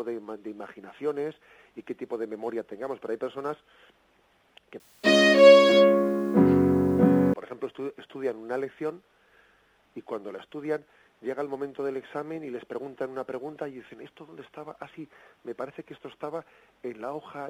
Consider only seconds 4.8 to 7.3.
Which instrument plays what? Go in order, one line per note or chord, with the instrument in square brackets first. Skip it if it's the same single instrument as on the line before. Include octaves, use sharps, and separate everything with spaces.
[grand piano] G#3 C#4 F4 [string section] D#5
[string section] C#5
[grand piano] G#3 C#4 F4
F#2 C#3 F#3 B3
F#2 C#3 F#3 B3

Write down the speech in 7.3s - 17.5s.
por ejemplo, estudian una lección y cuando la estudian llega el momento del examen y les preguntan una pregunta y dicen, ¿esto dónde estaba? Ah, sí, me parece que esto estaba en la hoja,